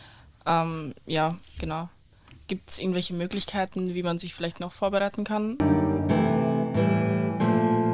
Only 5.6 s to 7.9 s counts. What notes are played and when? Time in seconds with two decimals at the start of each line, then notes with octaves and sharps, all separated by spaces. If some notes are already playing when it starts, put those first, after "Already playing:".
Already playing: F#2 D3 G3 A#3 D#4
6.09 C3 E3 A3
6.74 A2 E3 G3
7.40 A#2 F3 A3